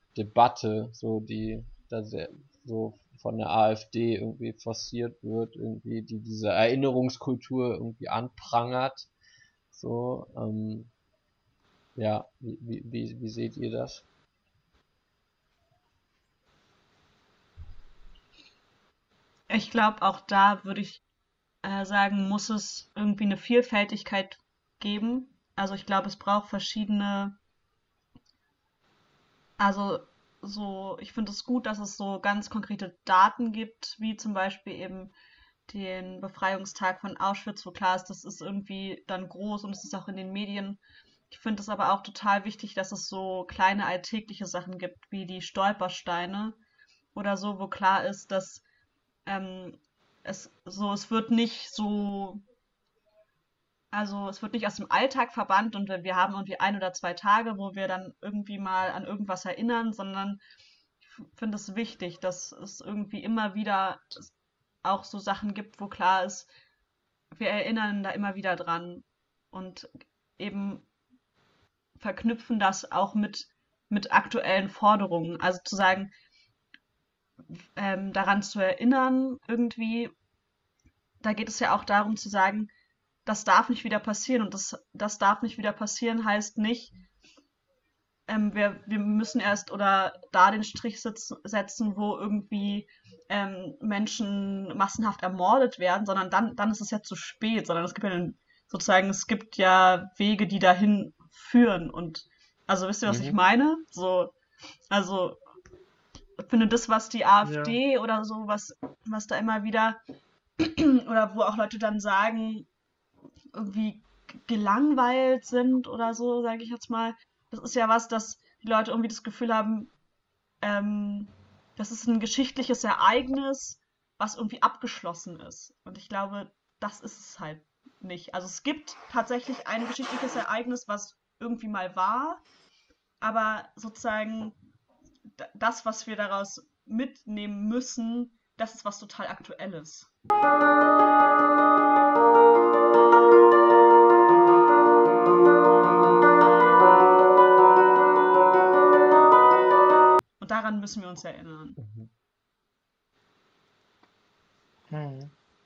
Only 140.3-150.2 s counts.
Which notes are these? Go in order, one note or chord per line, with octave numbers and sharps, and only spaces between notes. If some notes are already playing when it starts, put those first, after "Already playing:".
Already playing: G#4
D4
D4
D#5
G#4
D4
D4
D#5
G#4
D5
A#3
A#4
F4
D5
A#3
A#4
F4
D5
A#3
A#4
F4
F3
F3
D4
A#3
F3
F3
D4
A#3
F3
F3
D4
A#3
B4
F#3
F#4
D4
B4
F#3
F#4
D4
B4
F#3
F#4
D4
D5
D#4
B4
F#4
D5
D#4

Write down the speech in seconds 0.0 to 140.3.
Debatte, so die da sehr, so von der AfD irgendwie forciert wird, irgendwie die diese Erinnerungskultur irgendwie anprangert. So, ähm, ja, wie, wie, wie, wie seht ihr das? Ich glaube, auch da würde ich äh, sagen, muss es irgendwie eine Vielfältigkeit geben. Also ich glaube, es braucht verschiedene, also so, ich finde es gut, dass es so ganz konkrete Daten gibt, wie zum Beispiel eben den Befreiungstag von Auschwitz, wo klar ist, das ist irgendwie dann groß und es ist auch in den Medien. Ich finde es aber auch total wichtig, dass es so kleine alltägliche Sachen gibt, wie die Stolpersteine oder so, wo klar ist, dass ähm, es so, es wird nicht so, also es wird nicht aus dem Alltag verbannt und wir haben irgendwie ein oder zwei Tage, wo wir dann irgendwie mal an irgendwas erinnern, sondern ich finde es wichtig, dass es irgendwie immer wieder auch so Sachen gibt, wo klar ist, wir erinnern da immer wieder dran und eben verknüpfen das auch mit, mit aktuellen Forderungen. Also zu sagen, ähm, daran zu erinnern, irgendwie, da geht es ja auch darum zu sagen, das darf nicht wieder passieren. Und das, das darf nicht wieder passieren heißt nicht, ähm, wir, wir müssen erst oder da den Strich setzen, wo irgendwie ähm, Menschen massenhaft ermordet werden, sondern dann, dann ist es ja zu spät, sondern es gibt ja einen, sozusagen, es gibt ja Wege, die dahin führen. Und also wisst ihr, was Mhm. ich meine? So, also finde das, was die AfD oder so, was, was da immer wieder, oder wo auch Leute dann sagen, irgendwie gelangweilt sind oder so, sage ich jetzt mal. Das ist ja was, dass die Leute irgendwie das Gefühl haben, ähm, das ist ein geschichtliches Ereignis, was irgendwie abgeschlossen ist. Und ich glaube, das ist es halt nicht. Also es gibt tatsächlich ein geschichtliches Ereignis, was irgendwie mal war, aber sozusagen das, was wir daraus mitnehmen müssen, das ist was total Aktuelles.